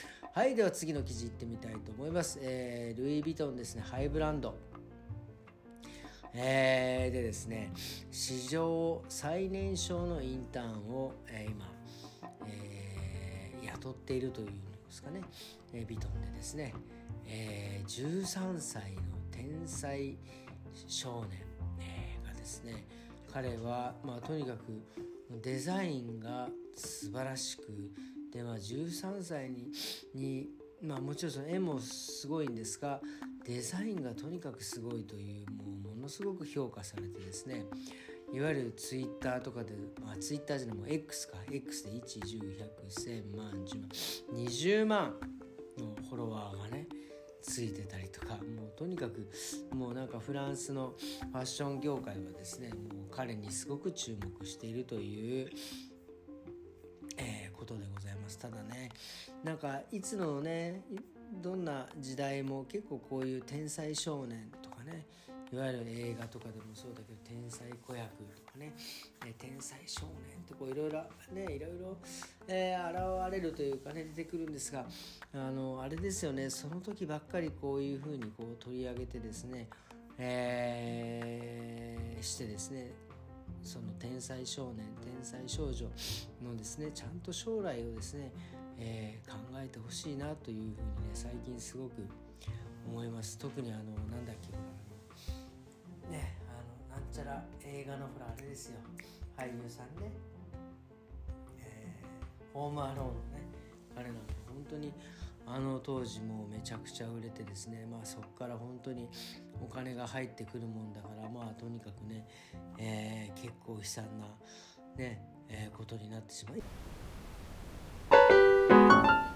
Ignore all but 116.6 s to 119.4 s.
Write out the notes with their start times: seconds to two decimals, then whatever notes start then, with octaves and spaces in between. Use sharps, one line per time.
118.11 B4 C#5 A5 A#5
118.30 G4 B4
118.70 G#3 B3 F#4
118.90 A1 C#6 F#6
119.04 A5 F6